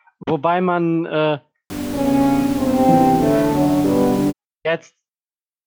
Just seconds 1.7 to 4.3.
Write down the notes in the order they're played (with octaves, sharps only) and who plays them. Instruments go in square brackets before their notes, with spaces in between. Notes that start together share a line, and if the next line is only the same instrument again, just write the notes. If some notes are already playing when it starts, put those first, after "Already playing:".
Already playing: [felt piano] G2 G3 B3
[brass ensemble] C#3 C#4 [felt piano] B3
[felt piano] B3
[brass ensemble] C3 C4 [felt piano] B3
[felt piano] E3
[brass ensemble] A2 A3 [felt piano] D3
[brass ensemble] F#2 F#3 [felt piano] D3
[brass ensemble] B2 B3 [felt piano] G3
[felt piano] D3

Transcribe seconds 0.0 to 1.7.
Wobei man äh,